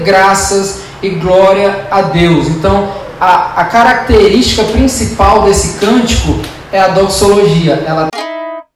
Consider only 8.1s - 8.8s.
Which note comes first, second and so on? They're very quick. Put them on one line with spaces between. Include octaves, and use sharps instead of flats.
A#3 G#4 D#4 E4